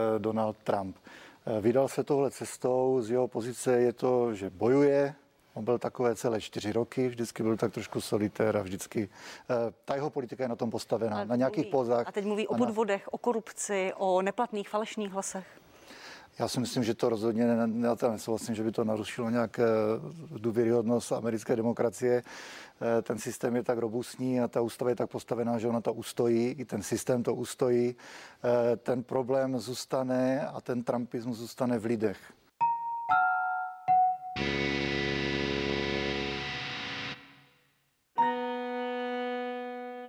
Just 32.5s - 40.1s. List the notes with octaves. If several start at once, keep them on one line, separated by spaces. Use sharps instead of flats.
A#5
F#5 A5 E6 F6
F#5
C#2 C#3 B3
B3 A#5 A#6